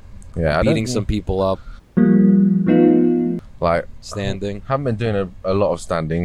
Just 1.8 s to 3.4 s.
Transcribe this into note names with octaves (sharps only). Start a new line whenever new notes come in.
F3 G3 A#3
F3 A3 B3 D#4 F4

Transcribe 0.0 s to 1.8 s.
Yeah, beating some people up